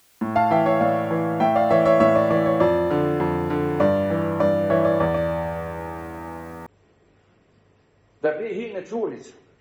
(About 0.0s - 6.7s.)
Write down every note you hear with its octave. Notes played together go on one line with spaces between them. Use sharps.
A2
F5 A5
E3 E5 G5
C#5 E5
A2 D5 F5
E3
A2 E5 G5
D5 F5
E3 C#5 E5
C#5 E5
A2 C#5 E5
D5
E3 D5
C#5
F2 D5
D3
F2
D3
G2 D5
E3
G2 D5
E3 C#5 E5
D5
E2 D5
D5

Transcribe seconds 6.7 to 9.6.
Der blev helt naturligt,